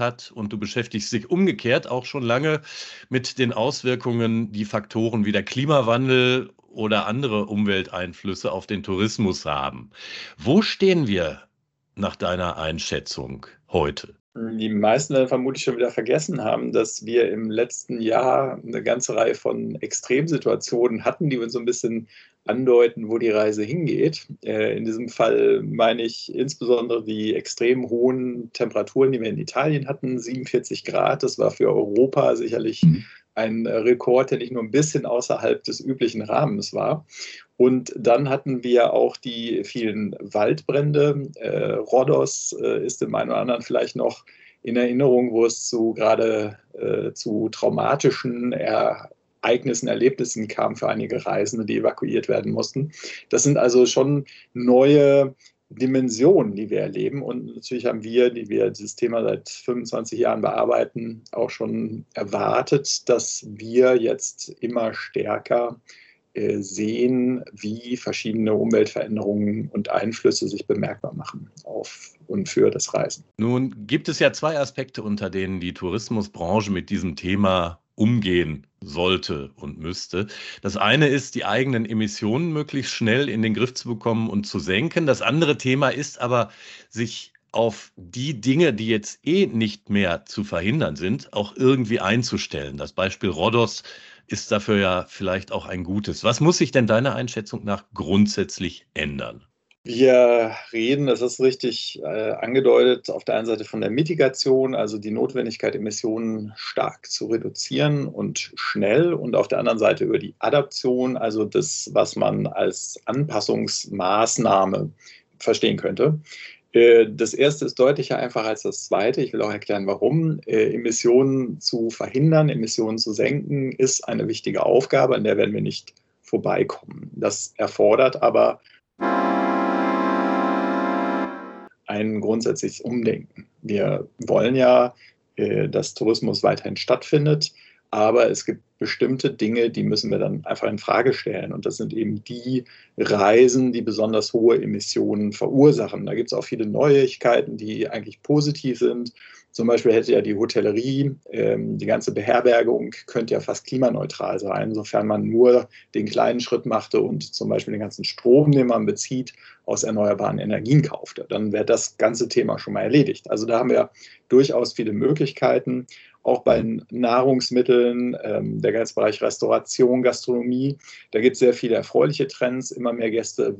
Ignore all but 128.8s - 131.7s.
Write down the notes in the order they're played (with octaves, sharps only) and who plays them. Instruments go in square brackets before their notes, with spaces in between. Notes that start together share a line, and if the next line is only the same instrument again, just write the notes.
[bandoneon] G3 A#3 C4 C#4 E4 F4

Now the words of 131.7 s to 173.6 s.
ein grundsätzliches Umdenken. Wir wollen ja, äh, dass Tourismus weiterhin stattfindet, aber es gibt bestimmte Dinge, die müssen wir dann einfach in Frage stellen. Und das sind eben die Reisen, die besonders hohe Emissionen verursachen. Da gibt es auch viele Neuigkeiten, die eigentlich positiv sind. Zum Beispiel hätte ja die Hotellerie, ähm, die ganze Beherbergung könnte ja fast klimaneutral sein, sofern man nur den kleinen Schritt machte und zum Beispiel den ganzen Strom, den man bezieht, aus erneuerbaren Energien kaufte. Dann wäre das ganze Thema schon mal erledigt. Also da haben wir durchaus viele Möglichkeiten auch bei Nahrungsmitteln, ähm, der ganze Bereich Restauration, Gastronomie. Da gibt es sehr viele erfreuliche Trends. Immer mehr Gäste